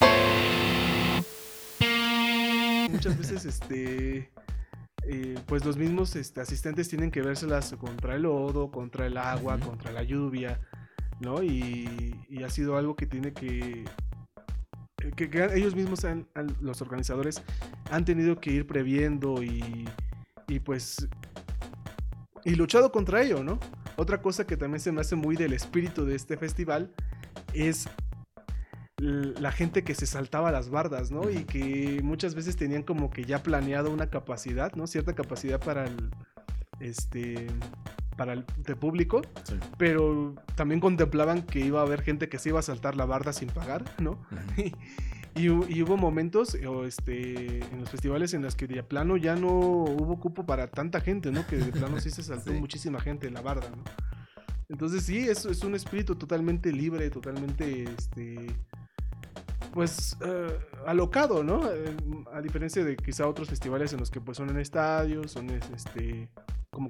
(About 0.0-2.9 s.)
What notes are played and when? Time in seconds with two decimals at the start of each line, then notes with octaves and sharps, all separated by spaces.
0.02 F3 A3 B3 C5 C#5
1.81 A#3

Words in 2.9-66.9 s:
muchas veces este eh, pues los mismos este, asistentes tienen que vérselas contra el lodo, contra el agua, contra la lluvia, ¿no? Y, y ha sido algo que tiene que que, ellos mismos han- los organizadores han tenido que ir previendo y, y pues y luchado contra ello, ¿no? Otra cosa que también se me hace muy del espíritu de este festival es la gente que se saltaba las bardas, ¿no? Y que muchas veces tenían como que ya planeado una capacidad, ¿no? Cierta capacidad para el este para el de público, Sí. pero también contemplaban que iba a haber gente que se iba a saltar la barda sin pagar, ¿no? Y, hu- y hubo momentos eh, o este, en los festivales en los que de plano ya no hubo cupo para tanta gente, ¿no? Que de plano sí se saltó Sí. muchísima gente en la barda, ¿no? Entonces sí, es, es un espíritu totalmente libre, totalmente, este, pues, eh, alocado, ¿no? Eh, a diferencia de quizá otros festivales en los que pues son en estadios, son es- este, como